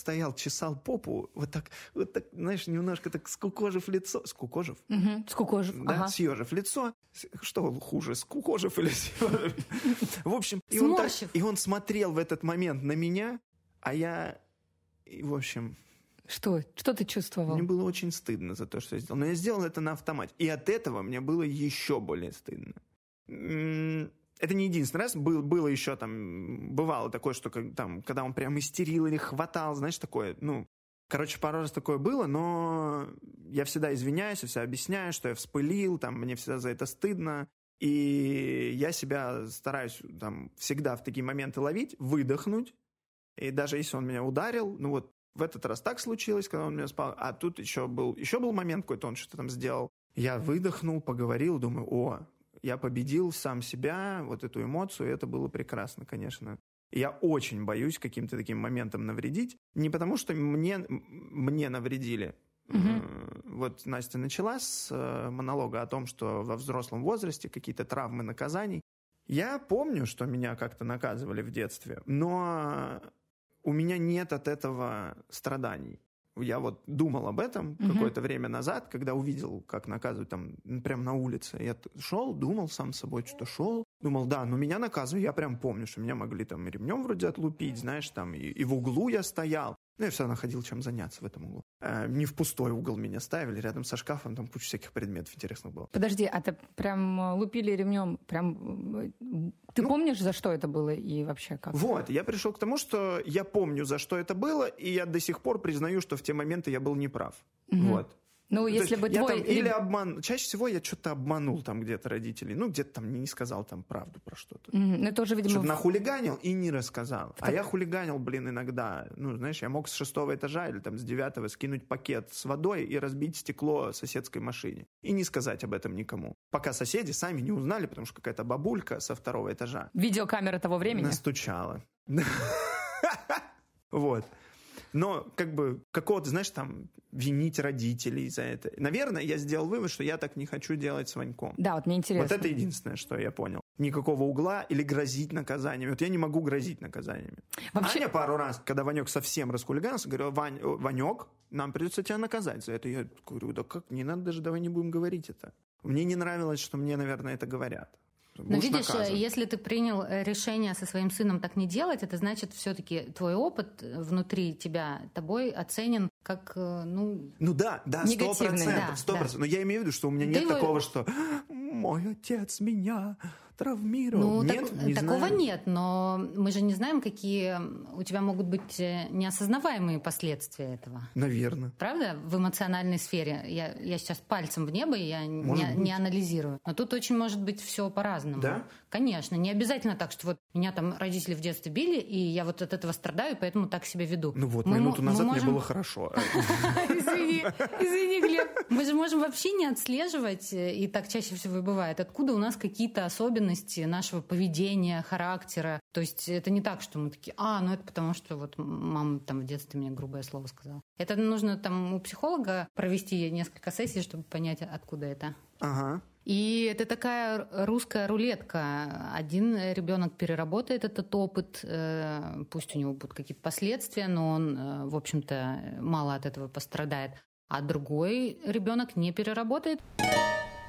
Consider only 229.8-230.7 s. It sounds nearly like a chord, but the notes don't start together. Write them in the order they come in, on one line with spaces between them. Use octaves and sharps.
G#5 F#5 D#5 D5 A#5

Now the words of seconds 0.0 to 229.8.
стоял, чесал попу, вот так, вот так, знаешь, немножко так скукожив лицо. Скукожив? Угу, скукожив, Да, ага. съежив лицо. Что хуже, скукожив или съежив? В общем, и он, так, и он смотрел в этот момент на меня, а я, и, в общем... Что? Что ты чувствовал? Мне было очень стыдно за то, что я сделал. Но я сделал это на автомате. И от этого мне было еще более стыдно это не единственный раз, был, было еще там, бывало такое, что там, когда он прям истерил или хватал, знаешь, такое, ну, короче, пару раз такое было, но я всегда извиняюсь, я всегда объясняю, что я вспылил, там, мне всегда за это стыдно, и я себя стараюсь там всегда в такие моменты ловить, выдохнуть, и даже если он меня ударил, ну вот в этот раз так случилось, когда он меня спал, а тут еще был, еще был момент какой-то, он что-то там сделал, я выдохнул, поговорил, думаю, о, я победил сам себя, вот эту эмоцию, и это было прекрасно, конечно. Я очень боюсь каким-то таким моментом навредить. Не потому, что мне, мне навредили. Угу. Вот Настя начала с э, монолога о том, что во взрослом возрасте какие-то травмы наказаний. Я помню, что меня как-то наказывали в детстве, но у меня нет от этого страданий я вот думал об этом угу. какое-то время назад, когда увидел, как наказывают там прямо на улице. Я шел, думал сам с собой, что шел. Думал, да, но меня наказывают. Я прям помню, что меня могли там ремнем вроде отлупить, знаешь, там и, и в углу я стоял. Ну, я всегда находил чем заняться в этом углу. Э, не в пустой угол меня ставили, рядом со шкафом, там куча всяких предметов интересных было. Подожди, а ты прям э, лупили ремнем, прям... Э, ты ну, помнишь, за что это было и вообще как? Вот, я пришел к тому, что я помню, за что это было, и я до сих пор признаю, что в те моменты я был неправ. Угу. Вот. Ну, если бы твой... Там, или обман... Чаще всего я что-то обманул там где-то родителей. Ну, где-то там не сказал там правду про что-то. Mm, ну, это уже, видимо... Что-то нахулиганил и не рассказал. А я хулиганил, блин, иногда. Ну, знаешь, я мог с шестого этажа или там с девятого скинуть пакет с водой и разбить стекло соседской машине. И не сказать об этом никому. Пока соседи сами не узнали, потому что какая-то бабулька со второго этажа... Видеокамера того времени? Настучала. Вот. Но как бы какого-то, знаешь, там, винить родителей за это. Наверное, я сделал вывод, что я так не хочу делать с Ваньком. Да, вот мне интересно. Вот это единственное, что я понял. Никакого угла или грозить наказаниями. Вот я не могу грозить наказаниями. Вообще... Аня пару раз, когда Ванек совсем раскулиганился, говорил, Вань, Ванек, нам придется тебя наказать за это. Я говорю, да как, не надо даже, давай не будем говорить это. Мне не нравилось, что мне, наверное, это говорят. Но видишь, наказан. если ты принял э, решение со своим сыном так не делать, это значит все-таки твой опыт внутри тебя тобой оценен как, э, ну... Ну да, да, сто процентов, сто процентов. Но я имею в виду, что у меня нет такого, что мой отец меня травмировал. Ну, нет, так, не такого знаю. нет, но мы же не знаем, какие у тебя могут быть э, неосознаваемые последствия этого. Наверное. Правда? В эмоциональной сфере. Я, я сейчас пальцем в небо, я не, не анализирую. Но тут очень может быть все по-разному. Да? Конечно. Не обязательно так, что вот меня там родители в детстве били, и я вот от этого страдаю, поэтому так себя веду. Ну вот, мы, минуту назад можем... мне было хорошо. Извини, извини, Глеб. Мы же можем вообще не отслеживать, э, и так чаще всего и бывает, откуда у нас какие-то особенности особенности нашего поведения, характера. То есть это не так, что мы такие, а, ну это потому, что вот мама там в детстве мне грубое слово сказала. Это нужно там у психолога провести несколько сессий, чтобы понять, откуда это. Ага. И это такая русская рулетка. Один ребенок переработает этот опыт, э, пусть у него будут какие-то последствия, но он, э, в общем-то, мало от этого пострадает а другой ребенок не переработает